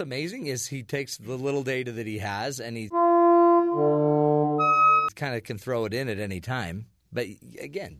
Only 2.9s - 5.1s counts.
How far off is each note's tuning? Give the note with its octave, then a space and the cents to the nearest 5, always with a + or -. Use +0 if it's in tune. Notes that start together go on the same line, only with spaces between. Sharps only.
F4 -30
D3 +25
D#6 +40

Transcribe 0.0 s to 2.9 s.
amazing is he takes the little data that he has and he